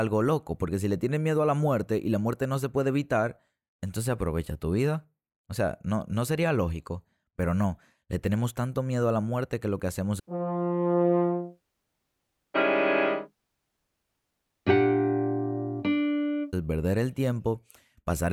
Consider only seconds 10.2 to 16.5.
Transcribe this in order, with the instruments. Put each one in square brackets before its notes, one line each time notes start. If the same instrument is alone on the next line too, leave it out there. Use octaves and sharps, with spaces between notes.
[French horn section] F3
[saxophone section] D#3 G3 G#3 C#4 E4
[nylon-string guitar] A#2 D4 G4 F#5
D4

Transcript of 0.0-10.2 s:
algo loco, porque si le tienes miedo a la muerte y la muerte no se puede evitar, entonces aprovecha tu vida. O sea, no, no sería lógico pero no, le tenemos tanto miedo a la muerte que lo que hacemos